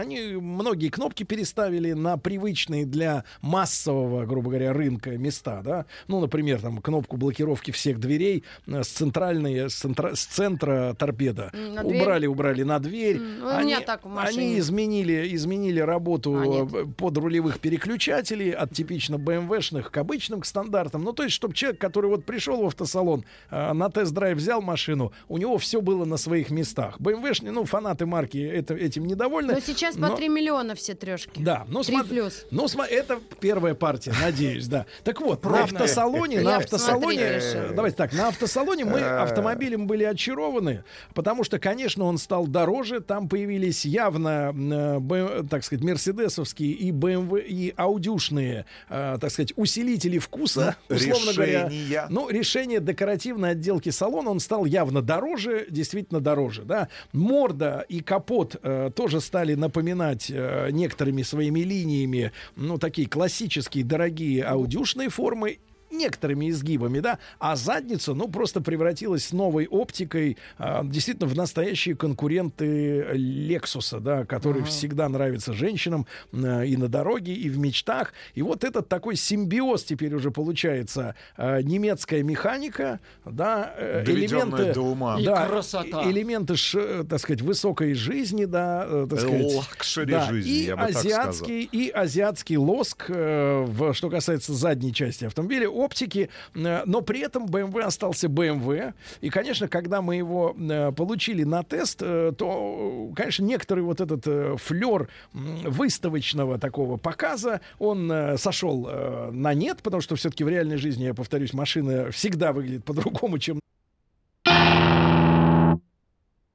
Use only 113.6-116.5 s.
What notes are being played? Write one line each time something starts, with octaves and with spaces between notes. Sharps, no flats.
E2 F4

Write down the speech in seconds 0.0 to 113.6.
Они многие кнопки переставили на привычные для массового, грубо говоря, рынка места, да. Ну, например, там кнопку блокировки всех дверей э, с центральной, с, центра, с центра торпеда М, на дверь? убрали, убрали на дверь. М, у меня так в машине. Они изменили, изменили работу А, э, подрулевых переключателей от типично BMW-шных к обычным, к стандартам. Ну, то есть, чтобы человек, который вот пришел в автосалон, э, на тест-драйв взял машину, у него все было на своих местах. BMW-шные, ну, фанаты марки это, этим недовольны. Но сейчас по но- 3 миллиона все трешки. да, ну 3 смотри, плюс. ну сма- это первая партия, надеюсь, да. Так вот, на автосалоне, на автосалоне, э, давайте так, на автосалоне мы автомобилем были очарованы, потому что, конечно, он стал дороже, там появились явно, э, так сказать, мерседесовские и BMW и аудюшные, э, так сказать, усилители вкуса, Ну, условно говоря. решения. Ну, решение декоративной отделки салона, он стал явно дороже, действительно дороже, да. Морда и капот э, тоже стали напоминать э, некоторыми своими линиями, ну, такие классические, дорогие аудюшные формы, некоторыми изгибами, да, а задница, ну, просто превратилась с новой оптикой а, действительно в настоящие конкуренты Лексуса, да, который всегда нравится женщинам а, и на дороге, и в мечтах. И вот этот такой симбиоз теперь уже получается. а, немецкая механика, да, э, элементы... до ума. И да, красота. э, Элементы, ш- э, так сказать, высокой жизни, да, э, так сказать. Luxury да, жизни, и я бы так азиатский, и азиатский лоск, э, в, что касается задней части автомобиля, оптики, э, но при этом BMW остался BMW. И, конечно, когда мы его э, получили на тест, э, то, конечно, некоторый вот этот флер выставочного такого показа, он сошел на нет, потому что все-таки в реальной жизни, я повторюсь, машина всегда выглядит по-другому, чем